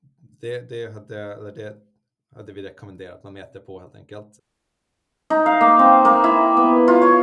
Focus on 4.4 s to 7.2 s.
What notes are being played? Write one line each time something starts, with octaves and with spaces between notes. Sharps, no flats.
D#4
F5
A#3
C4
A#3
E4
B3
F4
C#5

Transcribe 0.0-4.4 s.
det, det, hade, det hade vi rekommenderat man mäter på helt enkelt.